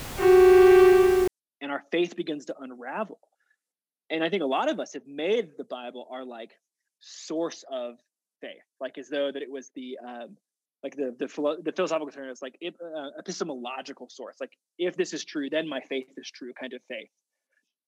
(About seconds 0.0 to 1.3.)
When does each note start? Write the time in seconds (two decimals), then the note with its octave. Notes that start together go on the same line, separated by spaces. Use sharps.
0.18 F#4 G4